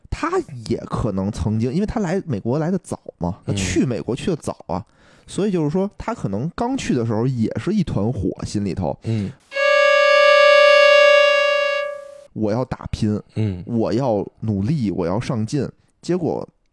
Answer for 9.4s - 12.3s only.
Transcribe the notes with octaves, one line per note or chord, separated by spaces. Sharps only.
C#5 D5